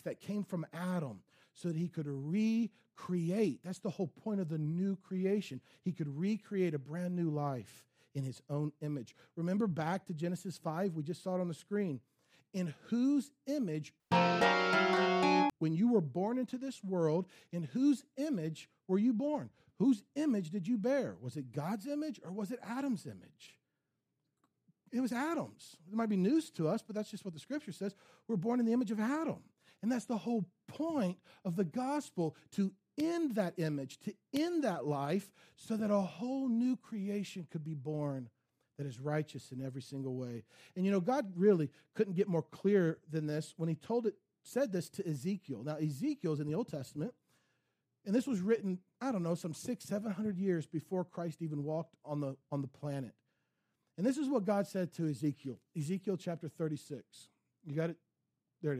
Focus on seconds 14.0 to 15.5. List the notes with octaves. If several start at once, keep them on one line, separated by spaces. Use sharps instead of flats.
C2 F3 A3 A#3 C4
D#3 F#3 G3 C#4 A#4 F5
G3 E4
C3 F#4
D4 G#5